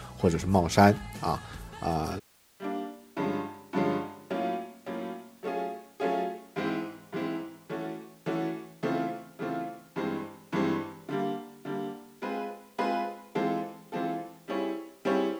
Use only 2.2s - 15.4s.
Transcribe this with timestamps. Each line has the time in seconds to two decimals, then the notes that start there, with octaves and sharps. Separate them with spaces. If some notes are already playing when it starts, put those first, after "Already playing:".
2.60 G3 A#3 D4
3.17 G2 D3 F3 G#3 C#4
3.73 G2 D3 F3 G#3 C#4
4.30 A2 F#3 A#3 C#4 F4
4.86 A2 F#3 A#3 C#4 F4
5.43 F#3 A3 C#4 F4 G#4
6.00 F#3 A3 C#4 F4 G#4
6.56 G#2 E3 G#3 C4 E4
7.13 G#2 E3 G#3 C4 E4
7.69 E3 A3 C#4 F#4
8.26 E3 A3 C#4 F#4
8.83 C#3 E3 A3 C4 F4
9.39 C#3 E3 A3 C4 F4
9.96 G2 E3 G#3 C4
10.52 G2 E3 G#3 C4
11.09 D3 G3 A#3
11.65 D3 G3 A#3
12.22 G#3 C4 F4 G#4 B4
12.78 G#3 C4 F4 G#4 B4
13.35 E3 G#3 C4 F4 A4
13.92 E3 G#3 C4 F4 A4
14.48 G3 C4 E4 G#4 C#5
15.05 G3 C4 E4 G#4 C#5